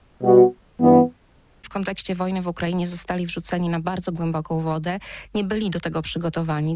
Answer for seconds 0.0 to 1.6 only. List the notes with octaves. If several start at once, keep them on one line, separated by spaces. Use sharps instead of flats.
B2 G3 B3 F#4
G2 E3 B3